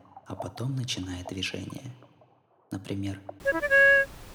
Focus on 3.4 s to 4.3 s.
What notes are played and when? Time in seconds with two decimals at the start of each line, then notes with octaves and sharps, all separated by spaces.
3.45 C#5
3.53 E4
3.61 D5
3.69 C#5